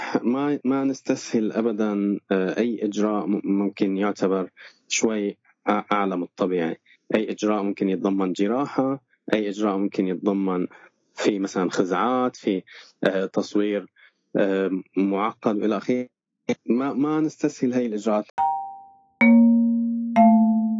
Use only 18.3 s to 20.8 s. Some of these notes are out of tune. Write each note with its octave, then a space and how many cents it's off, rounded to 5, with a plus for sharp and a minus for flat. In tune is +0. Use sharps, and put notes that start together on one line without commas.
G5 +0 A#5 +5
A#3 +0 C#5 +0
A3 +0 F5 -20